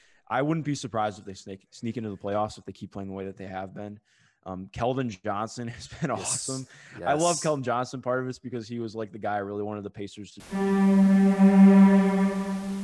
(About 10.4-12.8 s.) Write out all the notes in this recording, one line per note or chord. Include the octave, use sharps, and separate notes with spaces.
G3
G3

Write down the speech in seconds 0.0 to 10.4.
I wouldn't be surprised if they sneak sneak into the playoffs if they keep playing the way that they have been. Um, Keldon Johnson has been Yes. awesome. I love Keldon Johnson. Part of it's because he was like the guy I really wanted the Pacers to